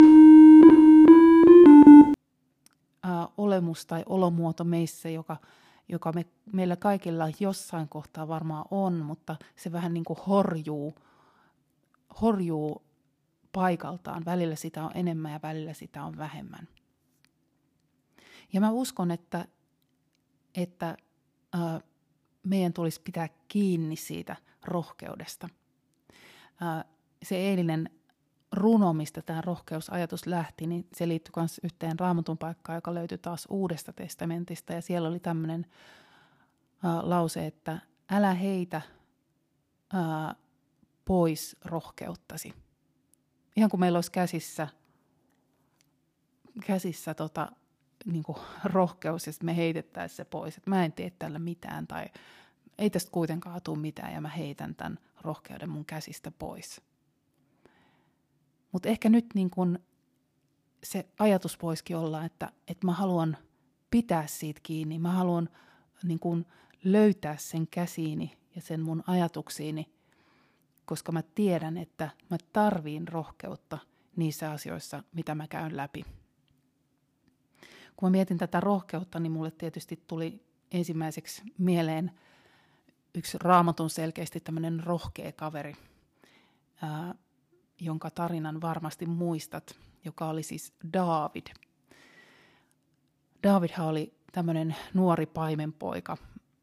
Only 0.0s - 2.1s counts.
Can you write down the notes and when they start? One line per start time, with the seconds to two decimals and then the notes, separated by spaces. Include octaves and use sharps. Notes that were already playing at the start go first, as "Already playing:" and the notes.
Already playing: D#4
0.63 E4
0.70 D#4
1.08 E4
1.47 F4
1.66 D4
1.86 D4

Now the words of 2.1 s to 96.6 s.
ä, olemus tai olomuoto meissä, joka, joka me, meillä kaikilla jossain kohtaa varmaan on, mutta se vähän niin kuin horjuu, horjuu paikaltaan. Välillä sitä on enemmän ja välillä sitä on vähemmän. Ja mä uskon, että, että ää, meidän tulisi pitää kiinni siitä rohkeudesta. Ää, se eilinen runo, mistä tämä rohkeusajatus lähti, niin se liittyy myös yhteen raamatun paikkaan, joka löytyy taas Uudesta testamentista. Ja siellä oli tämmöinen lause, että älä heitä ää, pois rohkeuttasi ihan kuin meillä olisi käsissä, käsissä tota, niin kuin rohkeus ja me heitettäisiin se pois, että mä en tee tällä mitään tai ei tästä kuitenkaan tule mitään ja mä heitän tämän rohkeuden mun käsistä pois. Mutta ehkä nyt niin kun se ajatus voisikin olla, että, että mä haluan pitää siitä kiinni, mä haluan niin kun löytää sen käsiini ja sen mun ajatuksiini– koska mä tiedän, että mä tarviin rohkeutta niissä asioissa, mitä mä käyn läpi. Kun mä mietin tätä rohkeutta, niin mulle tietysti tuli ensimmäiseksi mieleen yksi raamatun selkeästi tämmöinen rohkea kaveri, ää, jonka tarinan varmasti muistat, joka oli siis David. Davidhan oli tämmöinen nuori paimenpoika,